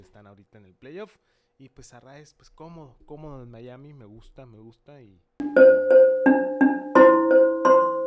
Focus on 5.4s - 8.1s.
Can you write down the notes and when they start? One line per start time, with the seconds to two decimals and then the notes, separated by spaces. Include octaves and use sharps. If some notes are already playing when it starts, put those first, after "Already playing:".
Already playing: D4
5.57 C5
5.91 C5
6.26 D4
6.61 D4
6.95 E4 C5 C6
7.31 C5
7.65 C5 C6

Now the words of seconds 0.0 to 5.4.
están ahorita en el playoff y pues Arraez pues cómodo, cómodo en Miami, me gusta, me gusta y,